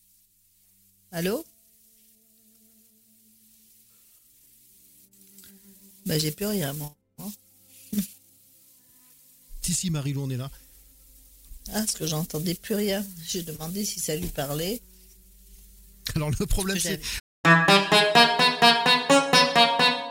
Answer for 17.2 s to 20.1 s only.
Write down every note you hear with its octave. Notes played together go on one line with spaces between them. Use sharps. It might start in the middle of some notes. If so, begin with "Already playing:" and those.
E3
G3
G#3
A#3
B3
A#3
B3
C#4
B3
A#3
B3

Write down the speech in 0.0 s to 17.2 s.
Allô? Bah j'ai plus rien moi. si si Marie-Lou on est là. Ah parce que j'entendais plus rien. J'ai demandé si ça lui parlait. Alors le problème c'est